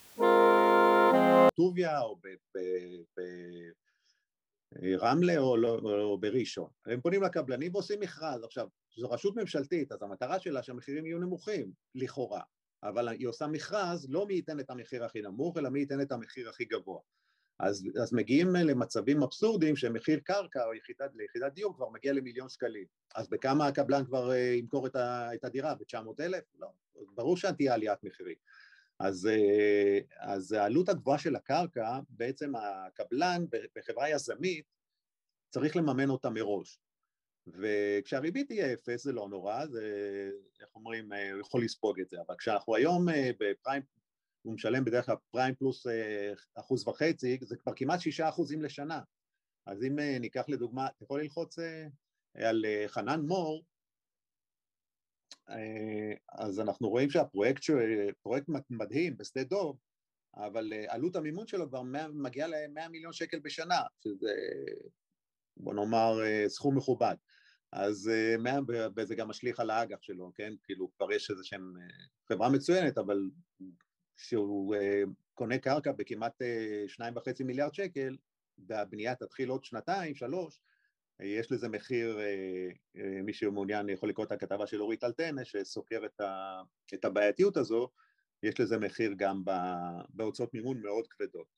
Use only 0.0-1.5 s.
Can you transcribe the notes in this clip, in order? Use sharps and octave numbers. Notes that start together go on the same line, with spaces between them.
G#3 C4 F4 A#4
F3 G#3 C4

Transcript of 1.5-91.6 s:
טוביה או ברמלה או, לא, או בראשון, הם פונים לקבלנים ועושים מכרז. עכשיו, זו רשות ממשלתית, אז המטרה שלה שהמחירים יהיו נמוכים, לכאורה, אבל היא עושה מכרז לא מי ייתן את המחיר הכי נמוך, אלא מי ייתן את המחיר הכי גבוה. אז, אז מגיעים למצבים אבסורדיים שמחיר קרקע או יחידת, ליחידת דיור כבר מגיע למיליון שקלים. אז בכמה הקבלן כבר ימכור את, ה, את הדירה? ב-900 אלף? לא. ברור שתהיה עליית מחירים. אז, אז העלות הגבוהה של הקרקע, בעצם הקבלן בחברה יזמית צריך לממן אותה מראש. וכשהריבית תהיה אפס זה לא נורא, זה, איך אומרים, הוא יכול לספוג את זה, אבל כשאנחנו היום בפריים, הוא משלם בדרך כלל פריים פלוס אחוז וחצי, זה כבר כמעט שישה אחוזים לשנה. אז אם ניקח לדוגמה, אתה יכול ללחוץ על חנן מור, אז אנחנו רואים שהפרויקט, פרויקט מדהים בשדה דוב, אבל עלות המימון שלו כבר מגיעה ל-100 מיליון שקל בשנה, שזה בוא נאמר סכום מכובד. אז וזה גם משליך על האג"ח שלו, כן? כאילו כבר יש איזה שהם חברה מצוינת, אבל כשהוא קונה קרקע בכמעט שניים וחצי מיליארד שקל, והבנייה תתחיל עוד שנתיים, שלוש, יש לזה מחיר, מי שמעוניין יכול לקרוא את הכתבה של אורית אלטנה שסוקר את הבעייתיות הזו, יש לזה מחיר גם בהוצאות מימון מאוד כבדות.